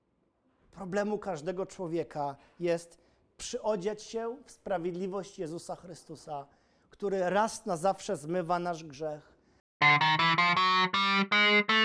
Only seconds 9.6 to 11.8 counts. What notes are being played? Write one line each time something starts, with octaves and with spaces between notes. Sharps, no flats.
D3
D#3
E3
F3
F#3
G3
G#3
A3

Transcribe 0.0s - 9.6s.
problemu każdego człowieka jest przyodziać się w sprawiedliwość Jezusa Chrystusa, który raz na zawsze zmywa nasz grzech,